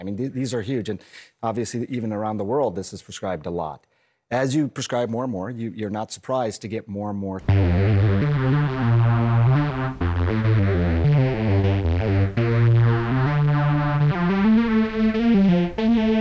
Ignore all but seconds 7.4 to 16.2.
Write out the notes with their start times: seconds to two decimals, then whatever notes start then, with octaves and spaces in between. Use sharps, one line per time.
7.49 G2
7.63 F2
7.78 G2
7.87 A2
7.93 G2
8.03 A2
8.07 G2
8.22 D3
8.37 C3
8.52 D3
8.67 C3
8.82 A#2
9.47 C3
9.55 D3
9.70 C3
10.01 F2
10.15 F2
10.29 A2
10.44 A2
10.59 G2
10.74 F2
10.89 E2
11.04 D3
11.18 C3
11.34 A2
11.48 G2
11.63 G2
11.84 E2
11.92 F2
12.01 A2
12.08 G2
12.37 A#2
13.11 C3
13.26 D3
14.00 D3
14.11 G3
14.15 F3
14.29 G3
14.45 A3
14.57 A#3
14.68 A3
15.14 A3
15.19 A#3
15.34 G3
15.49 F3
15.78 A3
15.88 A#3
15.97 A3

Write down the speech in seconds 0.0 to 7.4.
I mean, th- these are huge. And obviously, even around the world, this is prescribed a lot. As you prescribe more and more, you, you're not surprised to get more and more